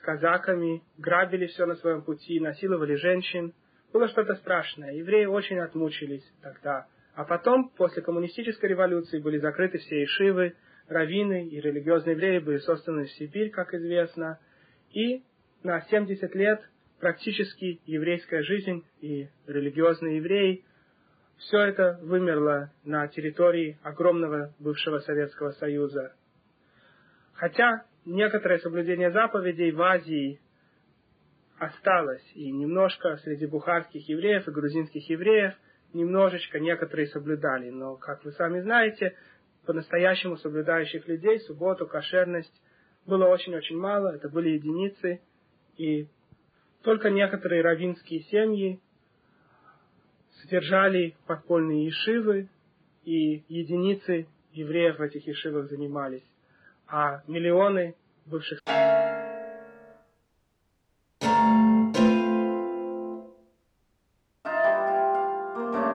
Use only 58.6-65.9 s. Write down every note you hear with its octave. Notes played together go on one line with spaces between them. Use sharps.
D3 A3 A#3 C#4 E5 F5
D2 G2 G3 A3 F5 A#5
A3 C4 F4 B4 C5 F5
D#4 F4 E5
G3 E4 B4
F4 F5
F5
A#3 C5
G2 C#3 A3 D5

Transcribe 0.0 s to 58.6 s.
казаками, грабили все на своем пути, насиловали женщин. Было что-то страшное. Евреи очень отмучились тогда. А потом, после коммунистической революции, были закрыты все ишивы, раввины и религиозные евреи были созданы в Сибирь, как известно. И на 70 лет практически еврейская жизнь и религиозные евреи, все это вымерло на территории огромного бывшего Советского Союза. Хотя некоторое соблюдение заповедей в Азии осталось, и немножко среди бухарских евреев и грузинских евреев немножечко некоторые соблюдали, но, как вы сами знаете, по-настоящему соблюдающих людей субботу, кошерность было очень-очень мало, это были единицы, и только некоторые равинские семьи содержали подпольные ешивы, и единицы евреев в этих ешивах занимались. А миллионы бывших